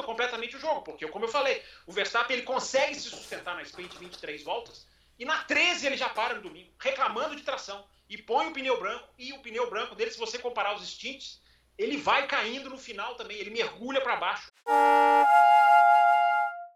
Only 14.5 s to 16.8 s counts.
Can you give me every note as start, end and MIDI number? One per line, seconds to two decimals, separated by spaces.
14.68 15.22 62
14.68 15.22 70
14.68 16.45 80
15.24 16.72 77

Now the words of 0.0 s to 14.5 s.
completamente o jogo, porque como eu falei, o Verstappen ele consegue se sustentar na sprint 23 voltas e na 13 ele já para no domingo, reclamando de tração e põe o pneu branco e o pneu branco dele, se você comparar os stints, ele vai caindo no final também, ele mergulha para baixo.